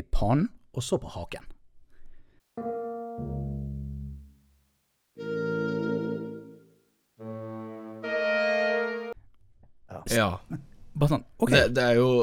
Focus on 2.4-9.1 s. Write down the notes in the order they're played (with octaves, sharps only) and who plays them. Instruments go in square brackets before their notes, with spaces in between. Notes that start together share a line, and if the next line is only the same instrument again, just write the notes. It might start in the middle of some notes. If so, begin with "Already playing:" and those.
[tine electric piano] A#3
C#2
[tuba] A1 [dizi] A#4
[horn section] A2
[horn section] A3 A#3 A#4 [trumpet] D#5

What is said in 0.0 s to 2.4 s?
i pannen, og så på haken.